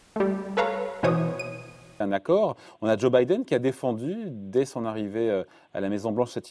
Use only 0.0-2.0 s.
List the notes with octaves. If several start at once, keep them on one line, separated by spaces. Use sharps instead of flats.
G3 A3
A4 B4 C#5 F5 A#5
B2 E3 C5 C#5 D#6
D#7